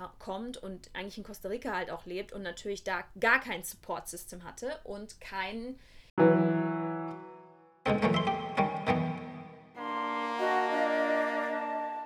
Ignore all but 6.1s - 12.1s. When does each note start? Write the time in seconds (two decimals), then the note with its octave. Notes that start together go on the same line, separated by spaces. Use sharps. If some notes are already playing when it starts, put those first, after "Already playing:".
6.18 E3 F#3
7.86 G#2 B2 D3 C4
8.02 A#2 E3 F#3 A3
8.14 E5 C6
8.27 G4
8.57 D#3 G3 C#4
8.87 B2 D#3 E3 B3
9.78 A#3 D4 C6
10.39 F#4 D#5 F#5 A5
10.71 D4 F4 F5
11.48 A5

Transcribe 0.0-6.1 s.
kommt und eigentlich in Costa Rica halt auch lebt und natürlich da gar kein Support-System hatte und kein,